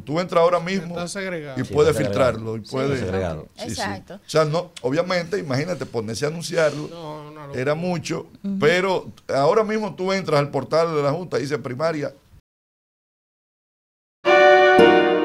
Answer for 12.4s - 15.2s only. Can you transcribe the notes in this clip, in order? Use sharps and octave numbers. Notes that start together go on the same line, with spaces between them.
F#4 D5
D#4 F4 A#4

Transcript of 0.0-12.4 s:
Tú entras ahora mismo y Sí, puedes filtrarlo. Y Sí, puedes, está segregado. Sí, sí. Exacto. O sea, no, obviamente, imagínate ponerse a anunciarlo. No, no, no. Era mucho, pero ahora mismo tú entras al portal de la Junta, dice primaria,